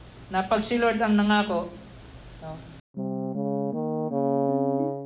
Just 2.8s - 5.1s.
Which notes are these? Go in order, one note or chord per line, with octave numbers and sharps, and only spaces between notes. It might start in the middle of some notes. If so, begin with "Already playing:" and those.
C3 G3
C#3 G#3
D#3 A#3
C#3 A#3
C4
D#4
C#4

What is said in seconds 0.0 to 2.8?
na pag si Lord ang nangako, no,